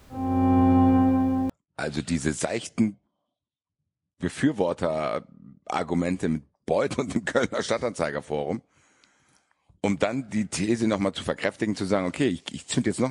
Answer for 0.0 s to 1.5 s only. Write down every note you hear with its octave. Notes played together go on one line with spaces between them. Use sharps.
F#2 C4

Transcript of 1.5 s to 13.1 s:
Also diese seichten Befürworter-Argumente mit Beuth und dem Kölner Stadtanzeigerforum, um dann die These nochmal zu verkräftigen, zu sagen, okay, ich, ich zünd jetzt noch